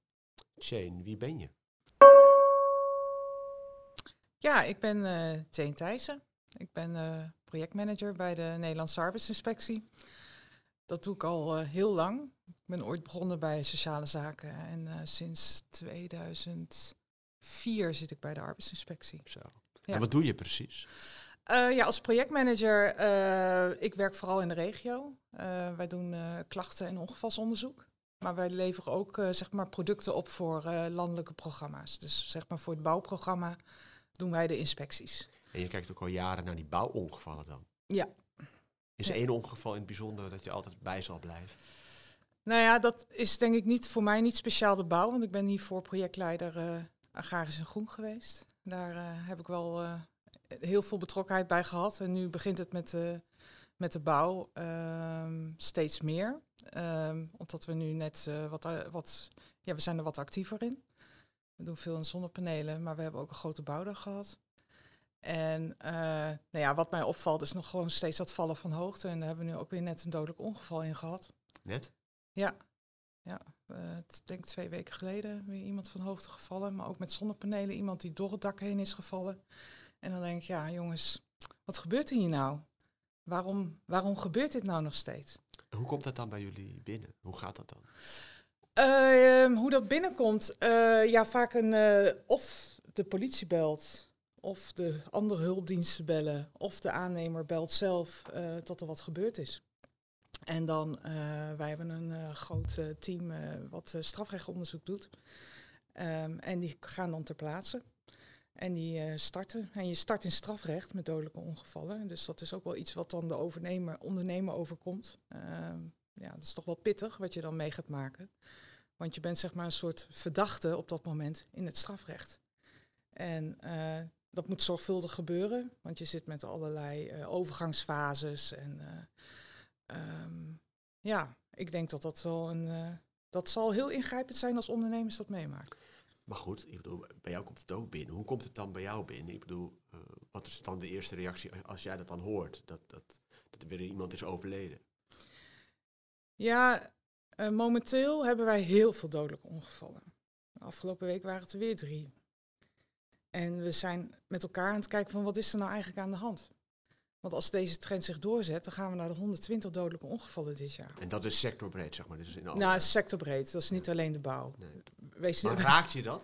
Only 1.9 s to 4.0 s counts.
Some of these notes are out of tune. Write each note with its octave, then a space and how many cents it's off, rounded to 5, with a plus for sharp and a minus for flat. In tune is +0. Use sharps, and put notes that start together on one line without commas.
C#5 +0 C#6 +0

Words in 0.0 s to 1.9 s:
Jane, wie ben je?